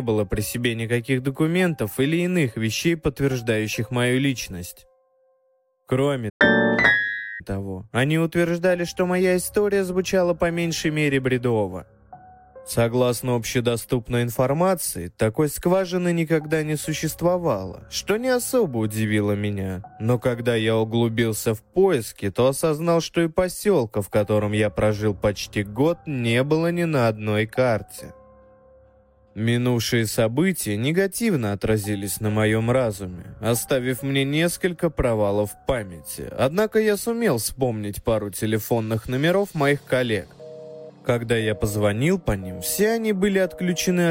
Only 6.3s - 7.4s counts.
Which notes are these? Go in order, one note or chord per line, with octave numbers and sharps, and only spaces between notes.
A#2 F#3 A3 D4 G6 A6
B6
G#6 A#6